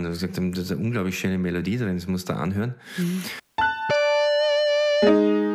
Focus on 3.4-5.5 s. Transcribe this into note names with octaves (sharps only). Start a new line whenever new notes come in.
A5 F#6
D5
G#3 D#4